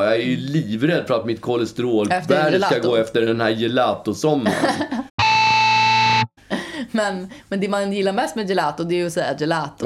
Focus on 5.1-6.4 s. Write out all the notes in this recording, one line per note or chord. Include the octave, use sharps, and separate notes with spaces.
A#2 A4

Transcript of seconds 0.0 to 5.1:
Jag är ju livrädd för att mitt kolesterolvärde ska gå efter den här gelatosommaren.